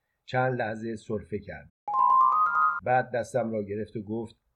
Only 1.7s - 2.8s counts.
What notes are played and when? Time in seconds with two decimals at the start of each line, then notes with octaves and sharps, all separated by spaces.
1.88 G#5
1.94 C6
1.99 B5
2.10 C6
2.21 D6
2.32 D#6
2.46 F6
2.55 D#6
2.62 F6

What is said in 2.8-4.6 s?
بعد دستم را گرفت و گفت